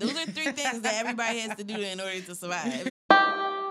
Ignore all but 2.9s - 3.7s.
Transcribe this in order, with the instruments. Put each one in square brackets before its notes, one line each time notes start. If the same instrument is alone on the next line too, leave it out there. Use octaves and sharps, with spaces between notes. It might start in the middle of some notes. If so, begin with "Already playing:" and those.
[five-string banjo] G4